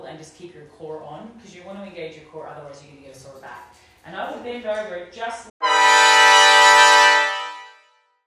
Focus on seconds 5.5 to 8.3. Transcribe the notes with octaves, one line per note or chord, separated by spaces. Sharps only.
D#4 A4 B4 D5 G5 B5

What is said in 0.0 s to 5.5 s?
and just keep your core on because you want to engage your core, otherwise, you're going to get a sore back. And I would bend over just